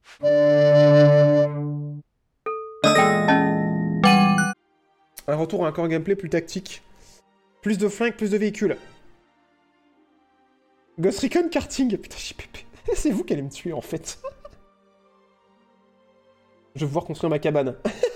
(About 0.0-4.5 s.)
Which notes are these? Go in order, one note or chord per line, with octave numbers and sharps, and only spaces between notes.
D3 D5
A4
D3 A3 D4 D5 D#5 D#6 E6
E2 A#2 G#3 A4 G5 A#6
C#4 D#5 A5
G3 B4 F#5 G#5 D#7
F#6